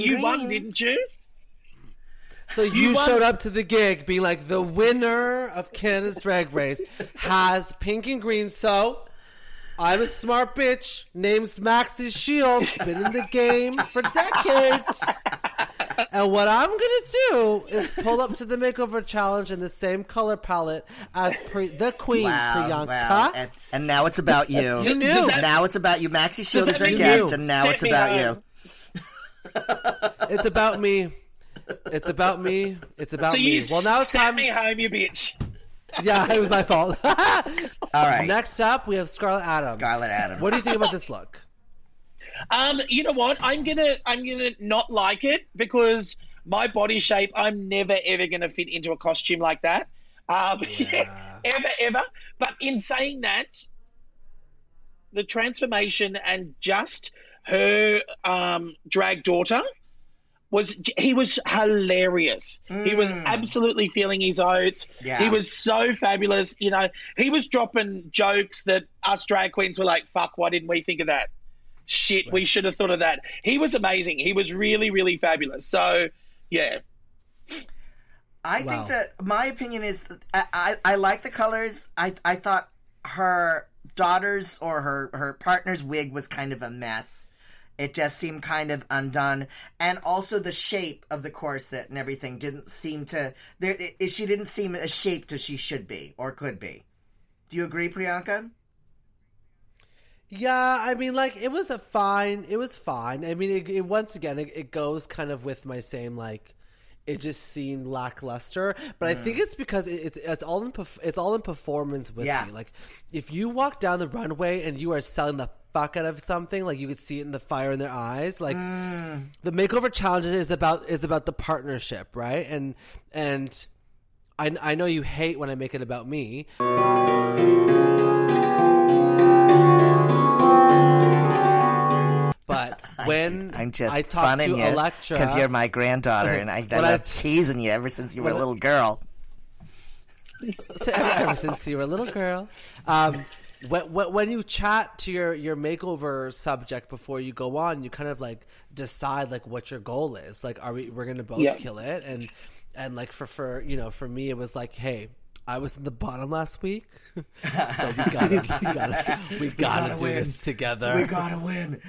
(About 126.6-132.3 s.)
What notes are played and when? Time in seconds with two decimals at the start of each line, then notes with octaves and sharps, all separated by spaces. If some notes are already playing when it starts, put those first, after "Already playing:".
Already playing: B2 B3 C#5
126.77 G3 B4
126.96 B4
127.07 B2 A#4
127.37 F3 A4
127.68 C#3 G#4
127.98 G#3 G#4
128.28 B3 G4
128.35 G#4
128.43 G4
128.58 F3
128.88 C#3
129.18 F3 G4
129.48 D3 F#4
129.79 G#3 E4
130.09 B3 C#4
130.39 F3 C4
130.69 D3 C4
131.00 F#3 A#4
131.13 A4
131.24 G#4
131.30 D3 G4
131.45 F#4
131.60 B3
131.90 D3 G#4